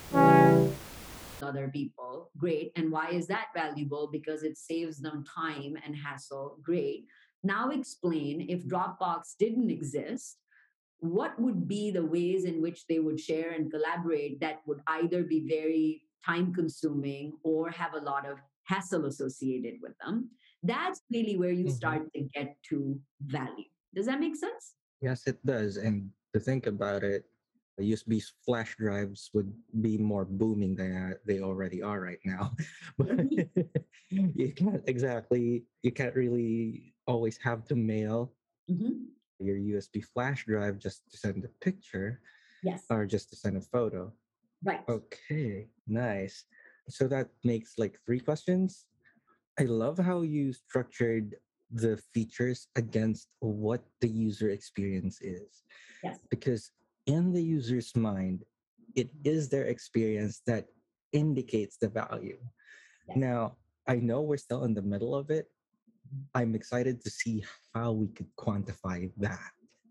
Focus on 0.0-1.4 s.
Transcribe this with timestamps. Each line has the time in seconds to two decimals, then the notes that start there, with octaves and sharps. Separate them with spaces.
0.12 C#3 E3 G3 C#4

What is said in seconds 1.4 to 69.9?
other people. Great. And why is that valuable? Because it saves them time and hassle. Great. Now explain if Dropbox didn't exist, what would be the ways in which they would share and collaborate that would either be very time consuming or have a lot of hassle associated with them. That's really where you mm-hmm. start to get to value. Does that make sense? Yes, it does. And to think about it, USB flash drives would be more booming than they already are right now. but you can't exactly, you can't really always have to mail mm-hmm. your USB flash drive just to send a picture. Yes. Or just to send a photo. Right. Okay, nice. So that makes like three questions. I love how you structured the features against what the user experience is. Yes. Because in the user's mind, it mm-hmm. is their experience that indicates the value. Yes. Now, I know we're still in the middle of it. Mm-hmm. I'm excited to see how we could quantify that.